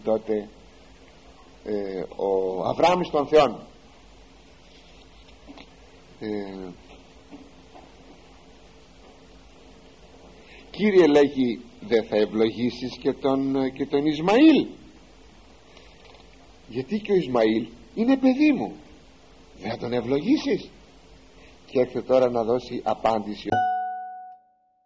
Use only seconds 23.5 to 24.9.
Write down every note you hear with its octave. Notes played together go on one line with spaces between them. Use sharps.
F#5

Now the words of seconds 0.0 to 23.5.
τότε ε, ο Αβράμις των Θεών. Ε, Κύριε λέγει δεν θα ευλογήσεις και τον, και τον Ισμαήλ γιατί και ο Ισμαήλ είναι παιδί μου δεν θα τον ευλογήσεις και έρχεται τώρα να δώσει απάντηση